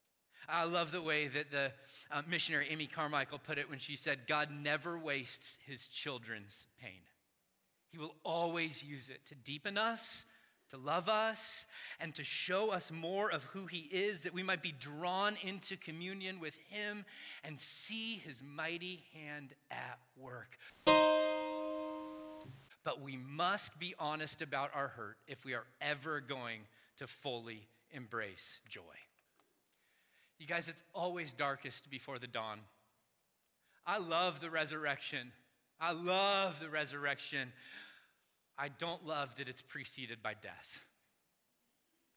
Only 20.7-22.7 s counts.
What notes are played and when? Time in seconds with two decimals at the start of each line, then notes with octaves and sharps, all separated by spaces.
20.87 D#4 C5 D#5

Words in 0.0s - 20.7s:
I love the way that the uh, missionary Amy Carmichael put it when she said, God never wastes his children's pain. He will always use it to deepen us, to love us, and to show us more of who he is, that we might be drawn into communion with him and see his mighty hand at work.